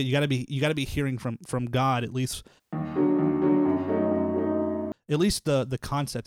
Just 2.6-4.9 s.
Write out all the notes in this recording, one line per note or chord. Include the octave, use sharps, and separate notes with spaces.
D#2
D3 F#3
D#2
D3 F#3
F#2
F#3 A3 D#4
F#2
F#3 A3 D#4